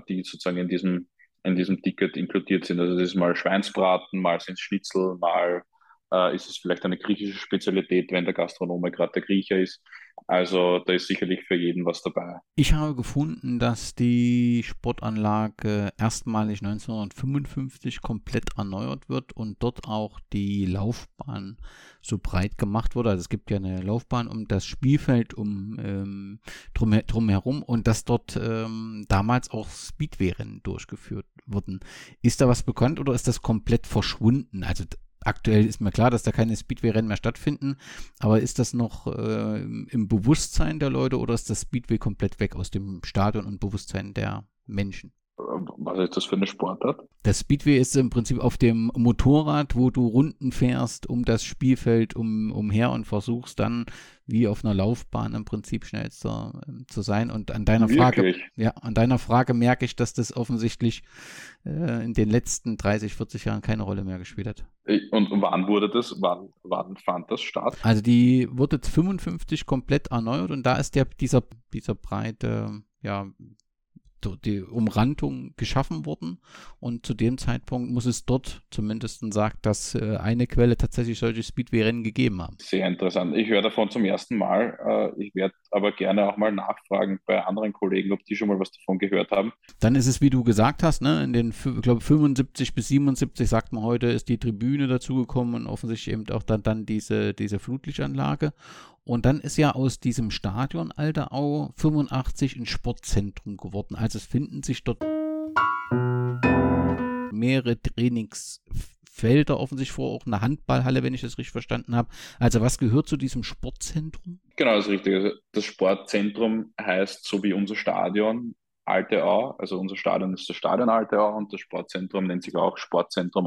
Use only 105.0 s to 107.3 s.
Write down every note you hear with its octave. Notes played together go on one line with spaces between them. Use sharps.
D#4
B5 C#6 E6 F6
B2
F1 C2 F2 B3 A6 D#7
B3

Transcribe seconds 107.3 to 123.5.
mehrere Trainingsfelder offensichtlich vor, auch eine Handballhalle, wenn ich das richtig verstanden habe. Also was gehört zu diesem Sportzentrum? Genau, das ist richtig. Also das Sportzentrum heißt so wie unser Stadion Alteau. Also unser Stadion ist das Stadion Alteau und das Sportzentrum nennt sich auch Sportzentrum